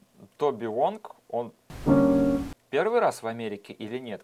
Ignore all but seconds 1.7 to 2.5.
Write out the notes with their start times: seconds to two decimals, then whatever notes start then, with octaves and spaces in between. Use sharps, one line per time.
1.86 D3 G3 A#3 C#4